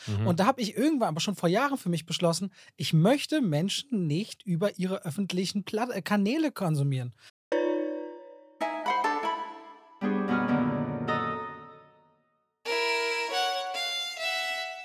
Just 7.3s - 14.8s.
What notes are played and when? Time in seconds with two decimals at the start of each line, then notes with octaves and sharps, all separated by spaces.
7.52 D#4 F4 B4 C#5 D5 A#5
8.61 D#4 E4 E5 G#5
8.86 C5 F#5 B5
9.04 D4 A4
9.23 E4 B5
10.01 G3 B3 D4 G#4 C5 C#5
10.28 F#2 B2 B3 F#4 G#5 F6
10.48 F#2 A#2 D3 D#3 B3
11.07 F#4 A4 D#5 A#5 D#6
12.66 E4 A#4
13.30 C#5 F#5
13.74 F5
14.19 E5 F#5